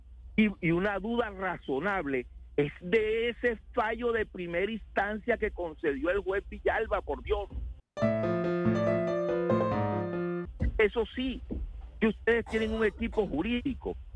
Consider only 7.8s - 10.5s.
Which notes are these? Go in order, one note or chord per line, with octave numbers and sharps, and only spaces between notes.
D5
A2 E5
F3
F3
A2
D5
F3 E5
F3 D5
F3 B4
A2 C5
C5
G#2 D5
F3
F3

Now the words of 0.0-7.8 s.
y una duda razonable es de ese fallo de primera instancia que concedió el juez Villalba, por Dios.